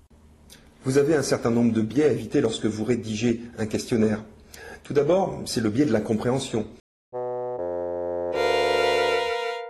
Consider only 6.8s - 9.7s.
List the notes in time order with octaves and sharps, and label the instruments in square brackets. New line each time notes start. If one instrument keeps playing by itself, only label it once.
[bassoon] B2
F2
[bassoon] D2 [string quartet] A#4 B4 F5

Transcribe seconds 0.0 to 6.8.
Vous avez un certain nombre de biais à éviter lorsque vous rédigez un questionnaire. Tout d'abord, c'est le biais de la compréhension.